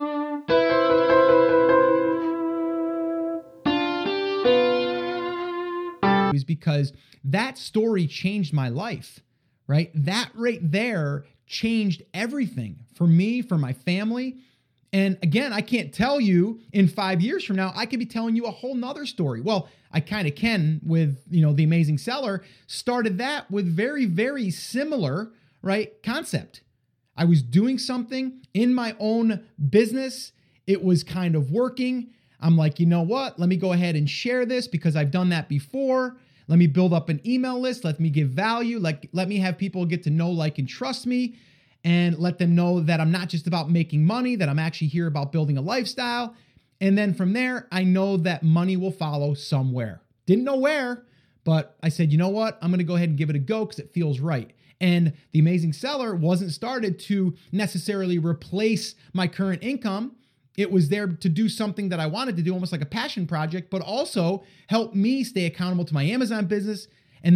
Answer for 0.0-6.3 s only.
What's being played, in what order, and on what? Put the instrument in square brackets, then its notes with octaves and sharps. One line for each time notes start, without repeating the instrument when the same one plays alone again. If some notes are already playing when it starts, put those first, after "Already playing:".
Already playing: [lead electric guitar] D4
[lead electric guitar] E4 [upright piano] B4
[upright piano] C5
B4
C5
B4
B4
C5
[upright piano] D4 [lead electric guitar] F4
[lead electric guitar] G4
[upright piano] B3 [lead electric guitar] F4
[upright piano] G3 [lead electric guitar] A4